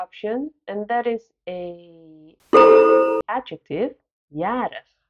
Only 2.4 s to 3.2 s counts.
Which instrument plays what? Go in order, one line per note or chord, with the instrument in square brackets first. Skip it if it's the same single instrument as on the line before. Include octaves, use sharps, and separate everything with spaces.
[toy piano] E4 A4 C5 A#5